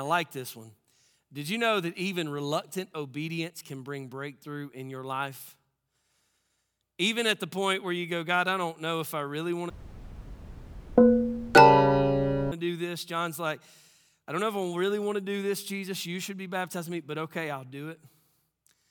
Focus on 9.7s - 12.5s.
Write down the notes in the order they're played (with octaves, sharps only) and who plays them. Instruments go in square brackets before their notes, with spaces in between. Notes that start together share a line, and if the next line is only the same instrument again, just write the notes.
[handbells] A#3 B4
[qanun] C#3 G3 B5 [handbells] A#4 G5 F6 [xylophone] A5 F#6